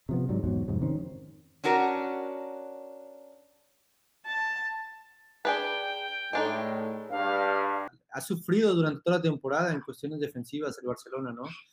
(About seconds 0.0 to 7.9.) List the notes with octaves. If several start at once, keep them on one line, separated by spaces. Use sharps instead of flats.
C3 F3 B3
G#2 F#3 G3
E2 G#2 B2 F#3
F2 G#2 C3
D#3 C4 C#4
C#4 D4 F#4 A#4
A5
D4 G#4 B4 G5
A2 G#3 D4 D#4
G2 F5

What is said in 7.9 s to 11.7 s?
ha sufrido durante toda la temporada en cuestiones defensivas el Barcelona, ¿no?